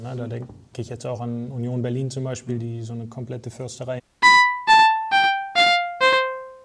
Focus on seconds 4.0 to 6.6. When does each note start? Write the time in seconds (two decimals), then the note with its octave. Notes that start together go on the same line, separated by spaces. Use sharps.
4.23 B5
4.68 A5
5.12 G5
5.56 F5
6.01 C5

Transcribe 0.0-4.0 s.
Ne? Da denke ich jetzt auch an Union Berlin zum Beispiel, die so eine komplette Fürsterei